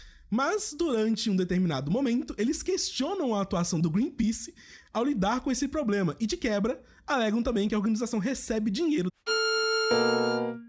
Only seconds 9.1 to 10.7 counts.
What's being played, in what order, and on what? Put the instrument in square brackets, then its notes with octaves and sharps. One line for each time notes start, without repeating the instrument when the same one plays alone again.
[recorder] A4 [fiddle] F6
[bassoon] B2 [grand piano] A#3